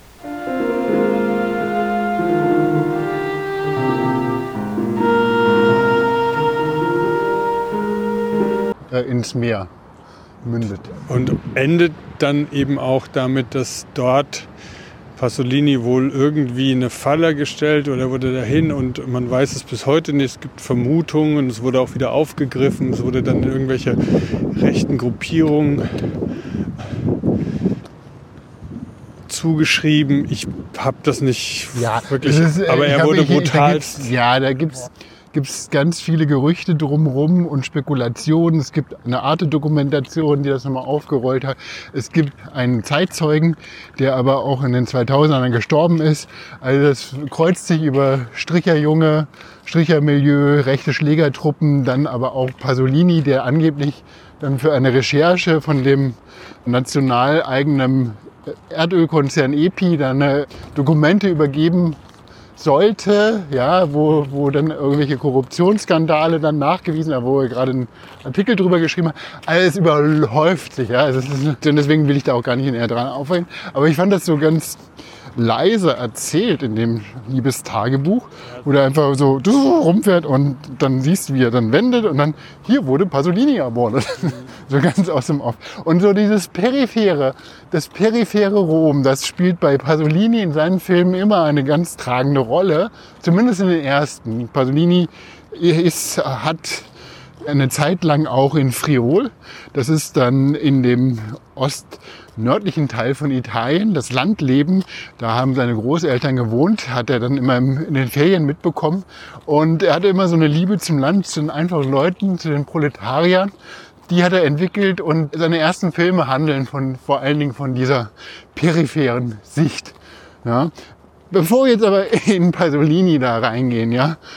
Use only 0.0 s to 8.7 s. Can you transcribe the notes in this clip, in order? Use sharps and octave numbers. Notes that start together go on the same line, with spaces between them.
D4 F4
C4
A#3
C4
G#3
A#3
G#3
F3
D#3
D3
D#3
D3
G4
D3
C3
A#2
C3
G#2
A#2
A#2 A#4
G#2
A#2
C3
D3 A#4
D#3
A#4
F3
G3
G#3 A#4
G#3
G3